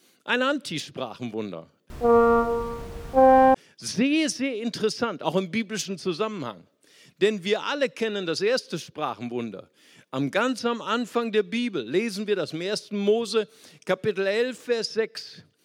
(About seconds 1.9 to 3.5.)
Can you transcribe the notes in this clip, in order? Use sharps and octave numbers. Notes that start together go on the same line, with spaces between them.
A#3
C4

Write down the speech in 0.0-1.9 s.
ein Antisprachenwunder.